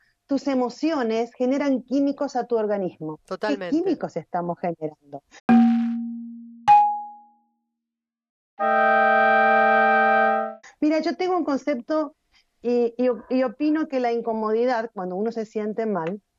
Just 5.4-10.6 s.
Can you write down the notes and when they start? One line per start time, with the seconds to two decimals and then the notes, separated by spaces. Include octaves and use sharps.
5.49 A#3
6.68 G#5
8.61 A3 D#5 E5 G5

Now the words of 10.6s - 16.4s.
Mira, yo tengo un concepto y, opino que la incomodidad, cuando uno se siente mal,